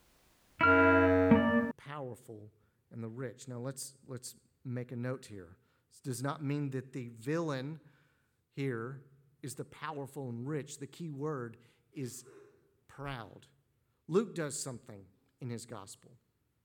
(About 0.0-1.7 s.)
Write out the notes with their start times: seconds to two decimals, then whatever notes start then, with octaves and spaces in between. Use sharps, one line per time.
0.61 F#2 E4 F6
1.31 A#3 D5